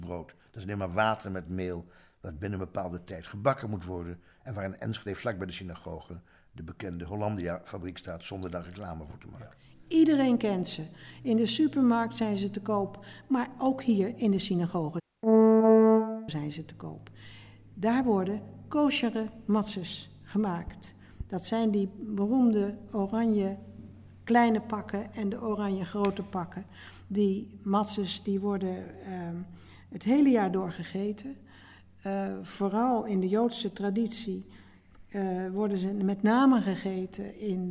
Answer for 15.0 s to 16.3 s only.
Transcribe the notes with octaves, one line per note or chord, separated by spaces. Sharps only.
A3
A3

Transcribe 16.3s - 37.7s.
zijn ze te koop. Daar worden kosheren matzes gemaakt. Dat zijn die beroemde oranje kleine pakken en de oranje grote pakken. Die matzes die worden uh, het hele jaar door gegeten. Uh, vooral in de Joodse traditie uh, worden ze met name gegeten in